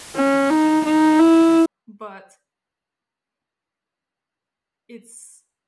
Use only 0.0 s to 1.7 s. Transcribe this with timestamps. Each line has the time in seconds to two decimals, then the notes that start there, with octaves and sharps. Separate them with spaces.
0.15 C#4
0.50 D#4
0.85 D#4
1.19 E4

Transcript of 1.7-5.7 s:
But it's,